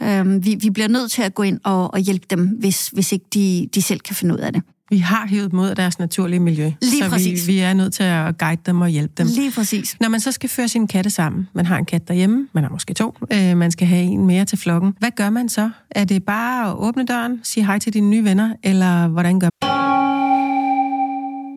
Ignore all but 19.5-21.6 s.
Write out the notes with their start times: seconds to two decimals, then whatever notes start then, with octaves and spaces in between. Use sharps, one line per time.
19.62 C#4 G5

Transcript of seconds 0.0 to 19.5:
Øhm, vi, vi bliver nødt til at gå ind og, og hjælpe dem, hvis, hvis ikke de, de selv kan finde ud af det. Vi har hævet mod deres naturlige miljø. Lige så præcis. Vi, vi er nødt til at guide dem og hjælpe dem. Lige præcis. Når man så skal føre sine katte sammen, man har en kat derhjemme, man har måske to, øh, man skal have en mere til flokken. Hvad gør man så? Er det bare at åbne døren, sige hej til dine nye venner, eller hvordan gør